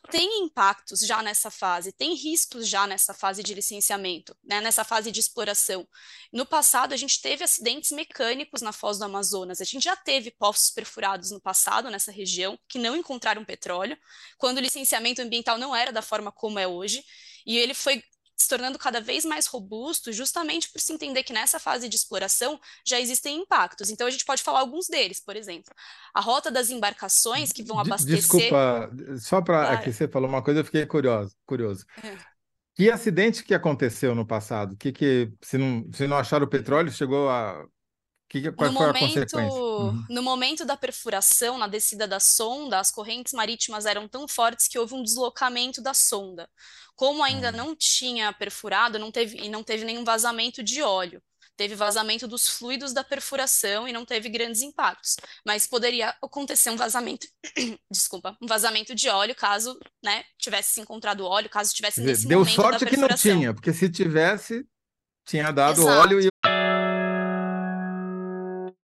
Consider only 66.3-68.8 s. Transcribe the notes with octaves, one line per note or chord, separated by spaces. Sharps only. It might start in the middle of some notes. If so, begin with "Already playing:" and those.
F#3 G#4 D5 E5 E6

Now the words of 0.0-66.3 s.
tem impactos já nessa fase, tem riscos já nessa fase de licenciamento, né, nessa fase de exploração. No passado, a gente teve acidentes mecânicos na foz do Amazonas, a gente já teve poços perfurados no passado nessa região que não encontraram petróleo, quando o licenciamento ambiental não era da forma como é hoje. E ele foi se tornando cada vez mais robusto, justamente por se entender que nessa fase de exploração já existem impactos. Então a gente pode falar alguns deles, por exemplo, a rota das embarcações que vão abastecer. Desculpa, só para claro. aqui você falou uma coisa, eu fiquei curioso. curioso. É. Que acidente que aconteceu no passado? Que que se não se não acharam o petróleo chegou a que, qual no foi momento, a consequência? Uhum. No momento da perfuração, na descida da sonda, as correntes marítimas eram tão fortes que houve um deslocamento da sonda. Como ainda hum. não tinha perfurado, não teve, e não teve nenhum vazamento de óleo. Teve vazamento dos fluidos da perfuração e não teve grandes impactos. Mas poderia acontecer um vazamento, desculpa, um vazamento de óleo caso né, tivesse se encontrado óleo, caso tivesse nesse Deu momento sorte que não tinha, porque se tivesse, tinha dado Exato. óleo e